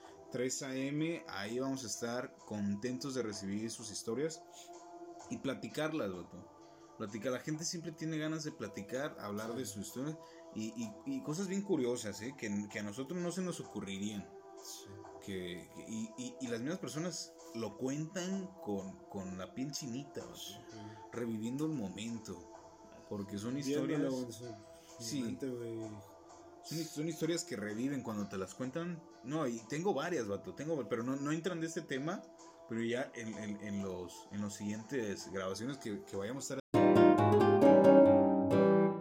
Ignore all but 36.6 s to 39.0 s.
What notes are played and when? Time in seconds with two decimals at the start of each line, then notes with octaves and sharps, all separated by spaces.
36.74 E3 G3 D#4 F4
36.95 D#4 F4
37.18 G#2 E4 F#4
37.32 G#4
37.40 F4 G4
37.61 E3 G3 C#4 D#4
37.84 C#4 D#4
38.05 G2
38.51 E3 G3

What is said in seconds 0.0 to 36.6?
3AM, ahí vamos a estar contentos de recibir sus historias y platicarlas, vato. Platicar, la gente siempre tiene ganas de platicar, hablar de su historia y, y- y cosas bien curiosas, ¿eh? que, que a nosotros no se nos ocurrirían. Que, que- y, y- y las mismas personas lo cuentan con, con la piel chinita, vato, reviviendo el momento. Porque son historias. Sí. mente. Son, son historias que reviven cuando te las cuentan. No, y tengo varias, vato. Tengo, pero no, no entran de este tema. Pero ya en, en- en los, en los siguientes grabaciones que, que vayamos a estar